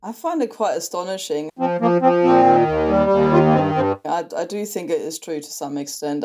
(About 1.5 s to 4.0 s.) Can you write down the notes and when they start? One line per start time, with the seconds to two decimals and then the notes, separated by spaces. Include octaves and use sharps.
1.59 F3 C4
1.80 F3 A#3
2.02 F3 C4
2.24 A#2 C4
2.45 D#3
2.67 D#2
2.89 G3
3.10 D#2
3.32 D#3 F4
3.46 A#3
3.53 G2 C4
3.75 G2 C4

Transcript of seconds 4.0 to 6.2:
I, I do think it is true to some extent.